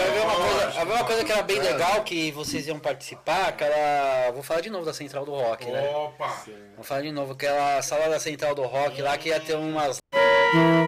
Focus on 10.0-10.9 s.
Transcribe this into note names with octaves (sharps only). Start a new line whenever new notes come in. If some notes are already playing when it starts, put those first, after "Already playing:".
A#4 C#5 B5
E3 E4